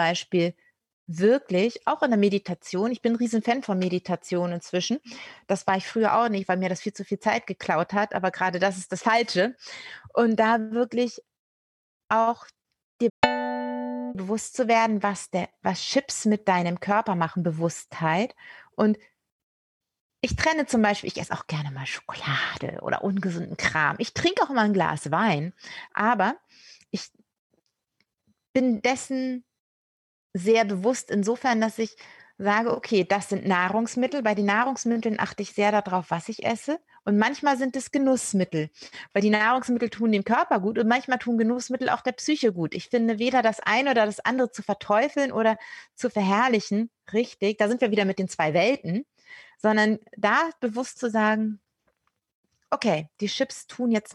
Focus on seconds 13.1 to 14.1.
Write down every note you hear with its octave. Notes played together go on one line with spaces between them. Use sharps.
B3 B4 D5 F#5 A5